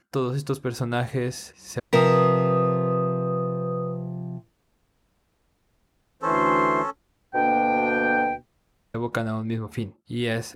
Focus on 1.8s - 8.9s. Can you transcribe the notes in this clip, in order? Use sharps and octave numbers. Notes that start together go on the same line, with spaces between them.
C3 F3 A#4 B4 D#6
D2 E3 C#4 A4 C5 C6
D2 B2 A#3 D4 G5